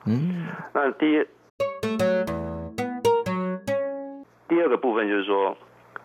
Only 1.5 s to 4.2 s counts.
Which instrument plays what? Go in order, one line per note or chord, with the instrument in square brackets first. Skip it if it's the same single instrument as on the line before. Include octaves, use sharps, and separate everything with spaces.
[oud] C#5
A3
F#3
E2
B3
A#4
F#3
C#4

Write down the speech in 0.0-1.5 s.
嗯，那第